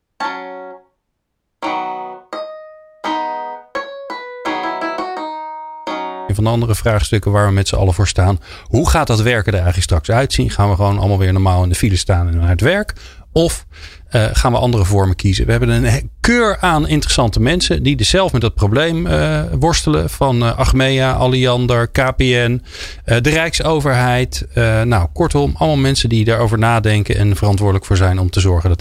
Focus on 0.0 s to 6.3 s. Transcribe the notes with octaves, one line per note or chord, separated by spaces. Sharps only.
F#3 C#4 A5
D#3 F#3 B3
D#5
G#3 B3 D#4
C#5
B4
D#3 F#3 B3 D#4 G#4
E4
E4
F#4
D#4
F#3 C#4 D#4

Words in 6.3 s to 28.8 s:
Een van de andere vraagstukken waar we met z'n allen voor staan. Hoe gaat dat werken er eigenlijk straks uitzien? Gaan we gewoon allemaal weer normaal in de file staan en naar het werk? Of uh, gaan we andere vormen kiezen. We hebben een keur aan interessante mensen die dus zelf met dat probleem uh, worstelen. Van uh, Achmea, Alliander, KPN, de Rijksoverheid. nou, kortom, allemaal mensen die daarover nadenken en verantwoordelijk voor zijn om te zorgen dat